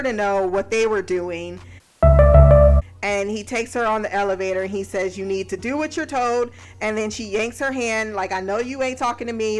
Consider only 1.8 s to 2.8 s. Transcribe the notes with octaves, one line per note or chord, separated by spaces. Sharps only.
C#2 E5
D5
C#2 E5
D5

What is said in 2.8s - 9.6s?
and he takes her on the elevator and he says you need to do what you're told. And then she yanks her hand like i know you ain't talking to me.